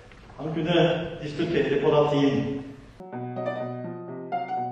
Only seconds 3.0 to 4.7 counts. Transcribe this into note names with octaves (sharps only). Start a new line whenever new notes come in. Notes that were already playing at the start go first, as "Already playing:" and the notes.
Already playing: F#3
B2
F#3 D#5
D5
B2 D#5
F3
C3
F#3 F5
F#5
B2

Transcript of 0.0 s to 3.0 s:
han kunne disputere på latin.